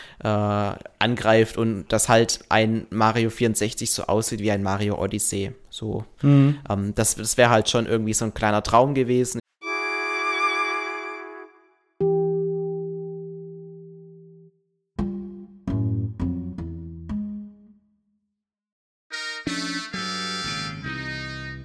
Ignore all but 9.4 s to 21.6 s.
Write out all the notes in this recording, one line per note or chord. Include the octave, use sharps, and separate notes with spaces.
E4 F#4 G#4 D6
E3 G4
G3 F4
F#2 A2
F2 F#3
E2
G#3
D#4 A#4
F3 A3 C#4 D4
G2 F#3 G4 A4 F5
G#1 A#2 C#3
C2 C3 E3 D#4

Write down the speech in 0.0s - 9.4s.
äh, angreift und dass halt ein Mario 64 so aussieht wie ein Mario Odyssey. So, mhm. ähm, das, das wäre halt schon irgendwie so ein kleiner Traum gewesen.